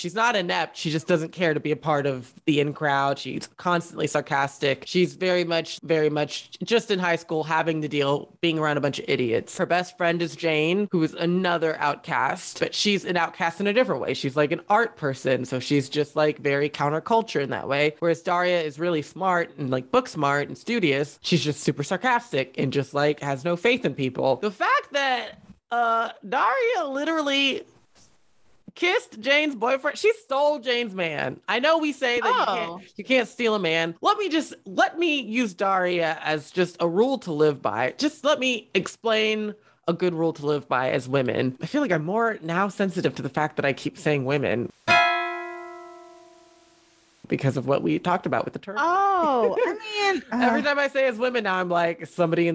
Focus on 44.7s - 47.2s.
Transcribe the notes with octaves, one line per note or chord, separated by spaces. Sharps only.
E4 F4 F5 G#5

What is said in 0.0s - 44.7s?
She's not inept. She just doesn't care to be a part of the in crowd. She's constantly sarcastic. She's very much, very much just in high school having to deal being around a bunch of idiots. Her best friend is Jane, who is another outcast, but she's an outcast in a different way. She's like an art person. So she's just like very counterculture in that way. Whereas Daria is really smart and like book smart and studious. She's just super sarcastic and just like has no faith in people. The fact that uh Daria literally kissed Jane's boyfriend. She stole Jane's man. I know we say that you, Oh. can't, you can't steal a man. Let me just let me use Daria as just a rule to live by. Just let me explain a good rule to live by as women. I feel like I'm more now sensitive to the fact that I keep saying women